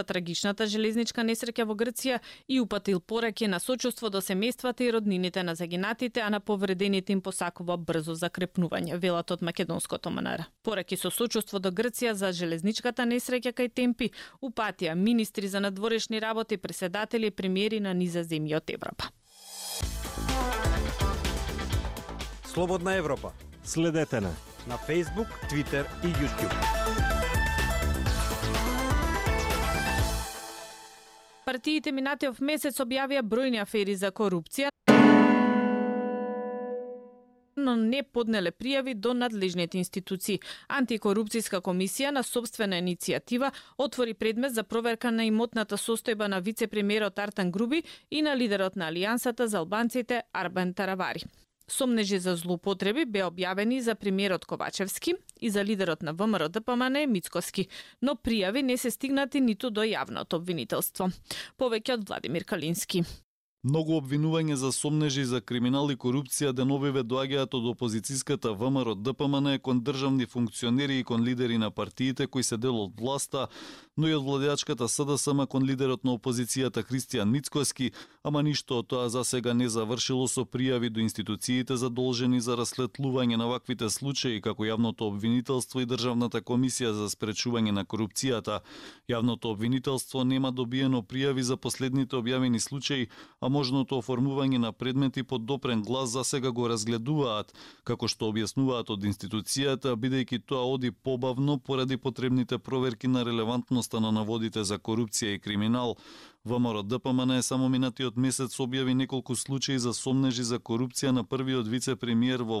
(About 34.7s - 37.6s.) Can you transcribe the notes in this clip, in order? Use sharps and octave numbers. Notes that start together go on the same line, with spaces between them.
G#3 A3 B3 D4